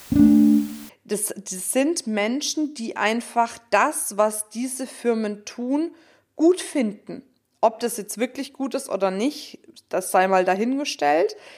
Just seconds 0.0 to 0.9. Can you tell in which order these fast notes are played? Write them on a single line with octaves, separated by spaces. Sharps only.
C4 D4 A3